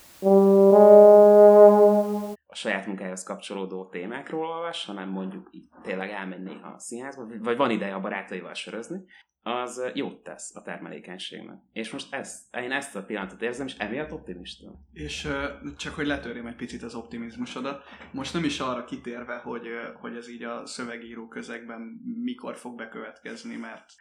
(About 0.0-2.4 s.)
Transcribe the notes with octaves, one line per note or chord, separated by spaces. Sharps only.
G3
G#3